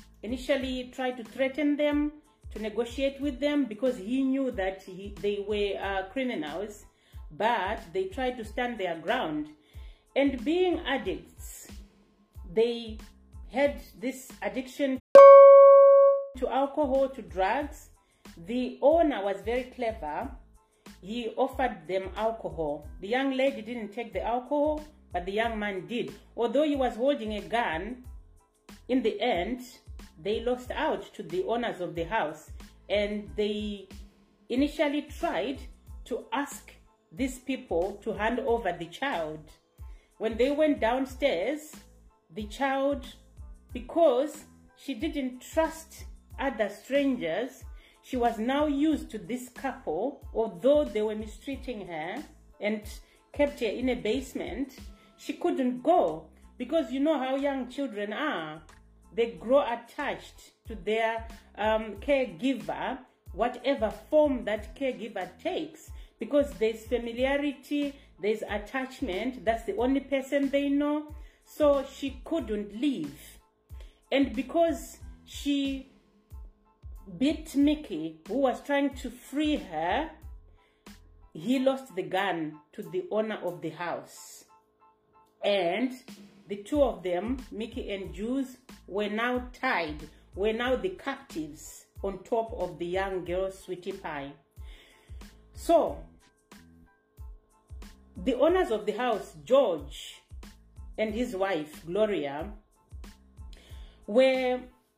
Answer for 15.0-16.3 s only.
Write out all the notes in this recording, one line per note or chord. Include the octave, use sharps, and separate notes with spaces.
C#5 C#6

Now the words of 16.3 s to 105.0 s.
to alcohol, to drugs. The owner was very clever. He offered them alcohol. The young lady didn't take the alcohol, but the young man did. Although he was holding a gun, in the end, they lost out to the owners of the house and they initially tried to ask these people to hand over the child. When they went downstairs, the child, because she didn't trust other strangers, she was now used to this couple, although they were mistreating her and kept her in a basement, she couldn't go because you know how young children are. They grow attached to their um, caregiver, whatever form that caregiver takes, because there's familiarity, there's attachment, that's the only person they know. So she couldn't leave. And because she beat Mickey, who was trying to free her, he lost the gun to the owner of the house. And the two of them, Mickey and Jules, were now tied, were now the captives on top of the young girl, Sweetie Pie. So, the owners of the house, George and his wife, Gloria, were